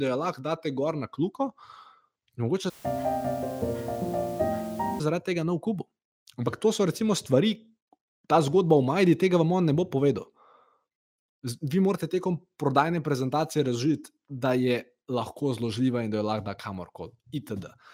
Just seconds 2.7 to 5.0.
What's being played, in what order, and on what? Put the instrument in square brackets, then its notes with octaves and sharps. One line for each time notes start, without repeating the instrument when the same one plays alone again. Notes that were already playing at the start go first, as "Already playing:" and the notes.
[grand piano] C3 D5 F5
D#5 G5
C3 D5 F5
C5
A#2 A#4 D5
D5 F5
F3
D5 F5
A2 D#5 G5
G3 G5 A#5